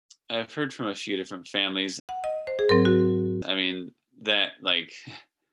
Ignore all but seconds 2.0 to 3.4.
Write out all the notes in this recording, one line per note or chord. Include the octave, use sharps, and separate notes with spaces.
F#5
D#5
C5
G#4
G#2 F#3 C4 A#4
F#4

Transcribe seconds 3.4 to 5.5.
I mean, that like